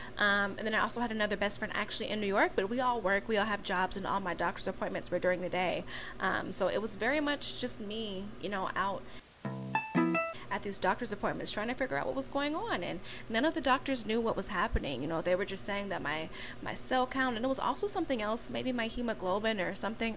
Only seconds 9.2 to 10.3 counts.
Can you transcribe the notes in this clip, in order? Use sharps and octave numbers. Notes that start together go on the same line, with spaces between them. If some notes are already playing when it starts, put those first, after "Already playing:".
C2
A5
F3 B3 E4
E5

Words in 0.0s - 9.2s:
um, and then I also had another best friend actually in New York. But we all work, we all have jobs, and all my doctor's appointments were during the day. Um, so it was very much just me, you know, out